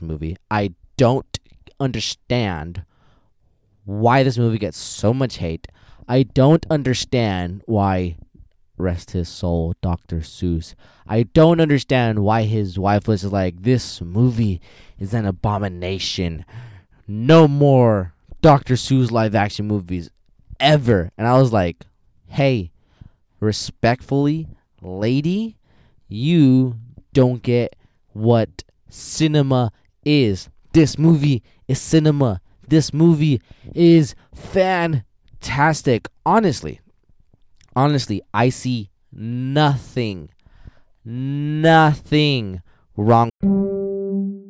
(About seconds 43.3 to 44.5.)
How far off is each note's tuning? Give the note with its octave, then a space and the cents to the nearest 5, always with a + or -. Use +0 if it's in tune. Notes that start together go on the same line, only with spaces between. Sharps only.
G3 +5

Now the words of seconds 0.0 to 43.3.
movie. I don't understand why this movie gets so much hate. I don't understand why rest his soul, Dr. Seuss. I don't understand why his wife was like, This movie is an abomination. No more Dr. Seuss live action movies ever. And I was like, Hey, respectfully, lady, you don't get what cinema is. This movie is cinema. This movie is fantastic. Honestly, honestly, I see nothing, nothing wrong